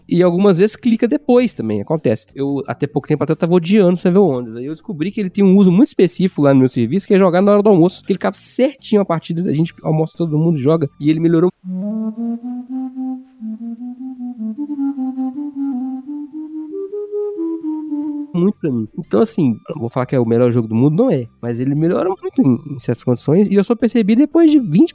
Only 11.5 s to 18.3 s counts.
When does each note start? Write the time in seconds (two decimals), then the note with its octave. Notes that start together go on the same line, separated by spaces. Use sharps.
11.65 F#3
11.82 G#3
11.91 A3
12.16 A#3
12.43 B3
12.69 C4
12.95 C4
13.41 A3
13.59 A#3
13.79 B3
13.99 C4
14.18 B3
14.38 A3
14.57 D4
14.68 D4
14.77 C#4
14.96 C4
15.15 C4
15.35 D4
15.55 C#4
15.72 B3
15.81 C4
16.06 D4
16.33 D#4
16.52 D#4
16.71 G4
16.91 G#4
17.11 G#4
17.37 E4
17.62 D#4
17.89 D4
18.04 D#4
18.08 D4